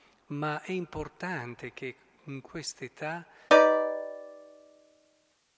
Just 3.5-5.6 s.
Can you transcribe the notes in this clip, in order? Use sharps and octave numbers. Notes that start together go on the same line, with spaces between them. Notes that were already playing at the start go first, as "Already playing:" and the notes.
D#4 G4 B4 D5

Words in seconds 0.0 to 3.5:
Ma è importante che in quest'età